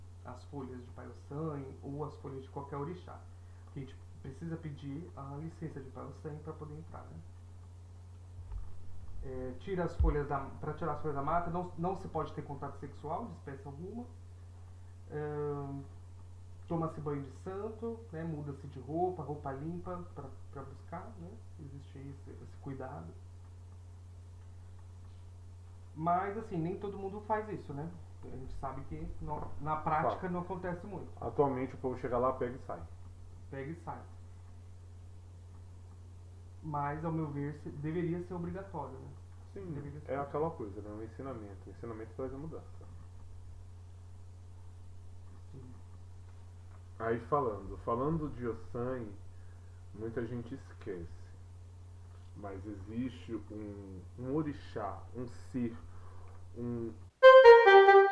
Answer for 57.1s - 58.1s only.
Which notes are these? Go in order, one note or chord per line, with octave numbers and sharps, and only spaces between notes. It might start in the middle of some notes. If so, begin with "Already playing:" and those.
C5
A#4
G4
G4